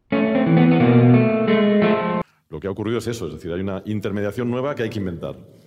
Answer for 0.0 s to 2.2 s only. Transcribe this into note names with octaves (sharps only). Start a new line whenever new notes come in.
A3 C#4
C4
E3
B3
B3
B2 A#3
A3
G#3 A3
F3 A3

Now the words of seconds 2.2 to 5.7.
lo que ha ocurrido es eso, es decir, hay una intermediación nueva que hay que inventar.